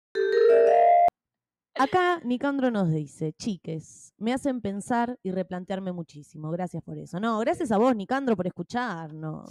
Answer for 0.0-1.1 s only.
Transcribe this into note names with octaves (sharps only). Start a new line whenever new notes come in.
G4 A4
G#4 A#4
D5 E5
D#5 F5